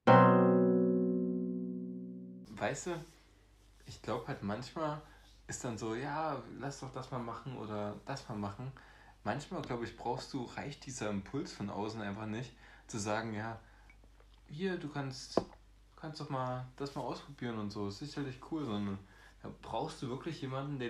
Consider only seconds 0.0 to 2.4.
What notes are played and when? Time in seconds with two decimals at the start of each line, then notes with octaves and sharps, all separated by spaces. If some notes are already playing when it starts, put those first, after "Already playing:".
0.07 B2 F#3 C4